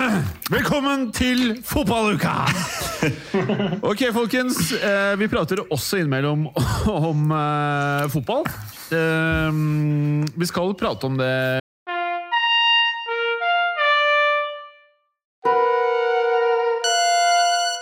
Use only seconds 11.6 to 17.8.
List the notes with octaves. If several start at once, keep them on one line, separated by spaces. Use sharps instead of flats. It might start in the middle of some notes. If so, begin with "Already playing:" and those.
F4
A#5
A#4
F5
D5
A#4 B4 F#5
F5 F#6